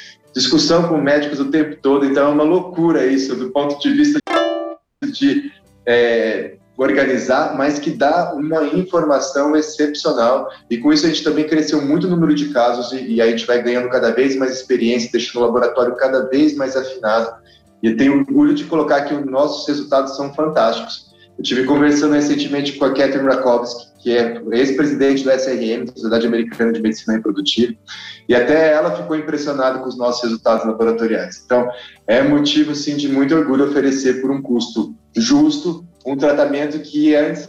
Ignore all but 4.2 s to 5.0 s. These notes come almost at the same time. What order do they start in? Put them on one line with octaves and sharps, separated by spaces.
G4 F4 E4 D5